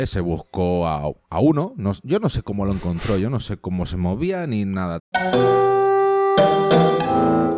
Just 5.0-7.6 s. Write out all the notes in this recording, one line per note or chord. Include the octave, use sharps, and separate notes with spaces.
F#3 F#5 A#5
B2 G4
D#3 G3
D#3 E3 A#3
E2 A2 C4 G#5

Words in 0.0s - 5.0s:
Se buscó a, a uno. no- yo no sé cómo lo encontró, yo no sé cómo se movía ni nada